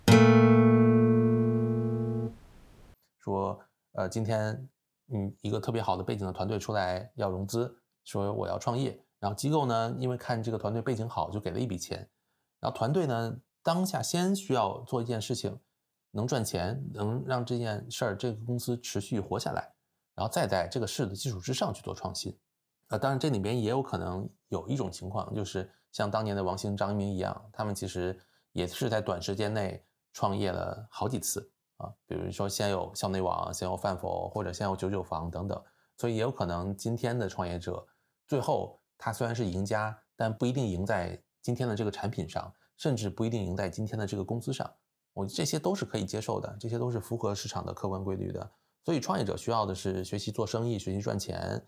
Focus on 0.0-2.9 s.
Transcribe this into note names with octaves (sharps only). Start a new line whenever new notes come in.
A#2 A3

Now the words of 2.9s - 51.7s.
说，呃，今天嗯一个特别好的背景的团队出来要融资，说我要创业，然后机构呢因为看这个团队背景好，就给了一笔钱，然后团队呢当下先需要做一件事情。能赚钱，能让这件事儿这个公司持续活下来，然后再在这个事的基础之上去做创新。啊，当然这里边也有可能有一种情况，就是像当年的王兴、张一鸣一样，他们其实也是在短时间内创业了好几次啊。比如说先有校内网，先有饭否，或者先有九九房等等。所以也有可能今天的创业者，最后他虽然是赢家，但不一定赢在今天的这个产品上，甚至不一定赢在今天的这个公司上。我这些都是可以接受的，这些都是符合市场的客观规律的。所以创业者需要的是学习做生意，学习赚钱，